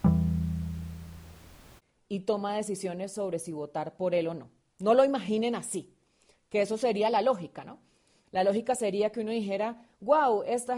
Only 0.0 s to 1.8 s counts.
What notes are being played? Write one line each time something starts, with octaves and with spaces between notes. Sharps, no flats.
E2 E3 G3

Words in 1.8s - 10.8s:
y toma decisiones sobre si votar por él o no. No lo imaginen así, que eso sería la lógica, ¿no? La lógica sería que uno dijera, wow, esta